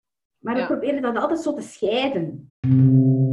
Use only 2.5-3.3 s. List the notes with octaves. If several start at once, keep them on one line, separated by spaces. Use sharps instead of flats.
C3
C#3
C3